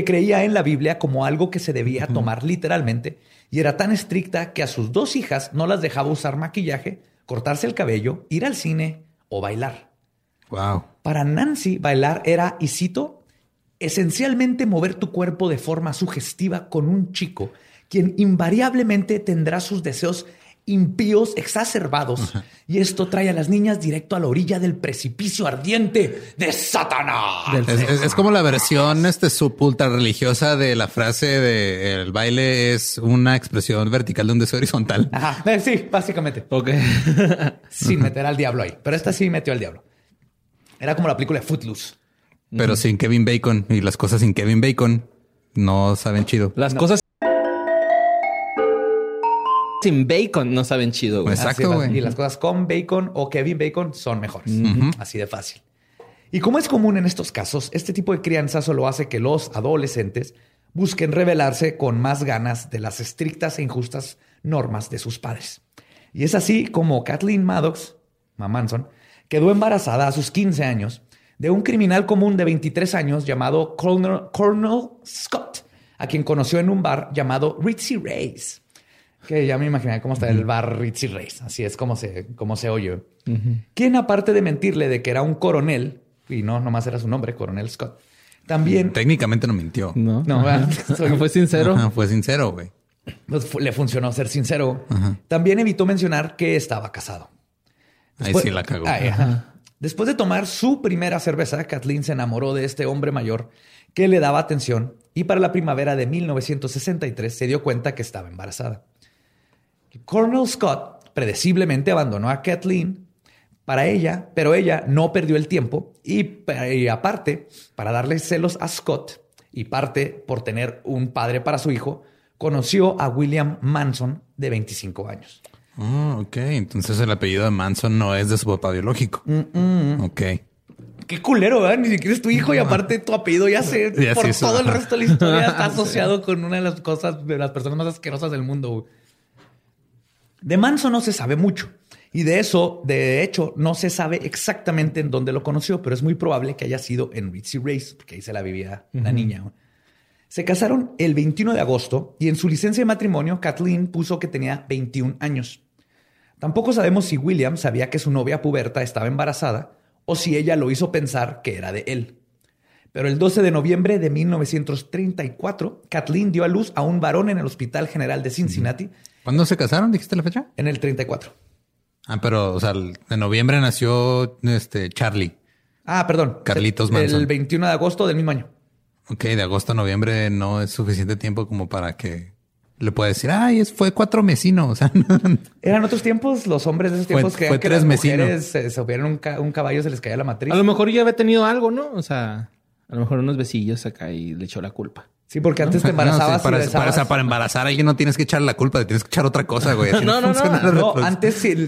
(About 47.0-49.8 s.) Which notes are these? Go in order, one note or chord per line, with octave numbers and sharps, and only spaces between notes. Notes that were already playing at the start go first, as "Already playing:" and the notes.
D4 F4 C5 E5
D5
E5
E5
F5
G5
D4 A4 C5
A#5
C6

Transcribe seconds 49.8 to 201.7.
sin bacon no saben chido, güey. Exacto, Así, güey. Y las cosas con bacon o Kevin Bacon son mejores. Así de fácil. Y como es común en estos casos, este tipo de crianza solo hace que los adolescentes busquen rebelarse con más ganas de las estrictas e injustas normas de sus padres. Y es así como Kathleen Maddox, Ma Manson, quedó embarazada a sus 15 años de un criminal común de 23 años llamado Colonel, Colonel Scott, a quien conoció en un bar llamado Ritzy Ray's. Que ya me imaginé cómo está el bar Ritzy Ray's. Así es como se, como se oye. Quien, aparte de mentirle de que era un coronel, y no, nomás era su nombre, Coronel Scott, también Técnicamente no mintió. No. No, soy- Fue sincero. Ajá, fue sincero, güey. pues, le funcionó ser sincero. También evitó mencionar que estaba casado. Ahí sí la cagó. Ay. Después de tomar su primera cerveza, Kathleen se enamoró de este hombre mayor que le daba atención y para la primavera de 1963 se dio cuenta que estaba embarazada. Colonel Scott predeciblemente abandonó a Kathleen para ella, pero ella no perdió el tiempo y, y aparte, para darle celos a Scott y parte por tener un padre para su hijo, conoció a William Manson de 25 años. Ah, ok. Entonces el apellido de Manson no es de su papá biológico. Ok. Qué culero, ¿verdad? Ni siquiera es tu hijo y aparte tu apellido ya se por todo el resto de la historia está asociado con una de las cosas de las personas más asquerosas del mundo. güey. De Manson no se sabe mucho y de eso, de hecho, no se sabe exactamente en dónde lo conoció, pero es muy probable que haya sido en Ritzy Race, porque ahí se la vivía la niña. Se casaron el 21 de agosto y en su licencia de matrimonio, Kathleen puso que tenía 21 años. Tampoco sabemos si William sabía que su novia puberta estaba embarazada o si ella lo hizo pensar que era de él. Pero el 12 de noviembre de 1934, Kathleen dio a luz a un varón en el Hospital General de Cincinnati ¿Cuándo se casaron? ¿Dijiste la fecha? en el 34. Ah, pero, o sea, en noviembre nació este Charlie. Ah, perdón. Carlitos Manson. El 21 de agosto del mismo año. Ok, de agosto a noviembre no es suficiente tiempo como para que le pueda decir, ay, es, fue cuatro mesinos. O sea, no- Eran otros tiempos, los hombres de esos Fue- tiempos que, fue que tres las mujeres se, se subieron un, ca- un caballo, se les caía la matriz. A lo mejor ya había tenido algo, ¿no? O sea, a lo mejor unos besillos acá y le echó la culpa. Sí, porque antes te No, embarazabas sí, para, y para- o sea, para embarazar a alguien no tienes que echar la culpa, tienes que echar otra cosa, güey. Así No, no, no. No, antes si,